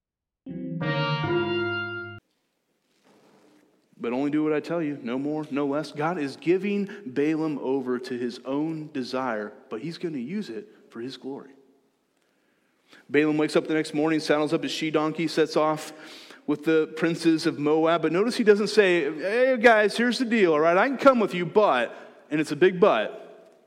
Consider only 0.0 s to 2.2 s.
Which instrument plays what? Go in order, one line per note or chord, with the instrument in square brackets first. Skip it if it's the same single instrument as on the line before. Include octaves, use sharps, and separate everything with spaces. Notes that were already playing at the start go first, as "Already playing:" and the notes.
[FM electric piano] E3 F#3 C4
[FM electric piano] D3 D#3 [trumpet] A#3 [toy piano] C#5
[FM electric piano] G#2 [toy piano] E4 F4 [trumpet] F5